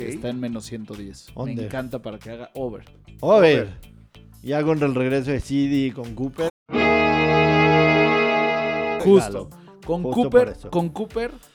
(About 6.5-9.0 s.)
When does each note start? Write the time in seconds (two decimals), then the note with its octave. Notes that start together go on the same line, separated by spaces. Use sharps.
6.73 D#2 D#3 G#4 E5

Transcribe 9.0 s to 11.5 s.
Justo. Gallup. Con Justo Cooper, con Cooper,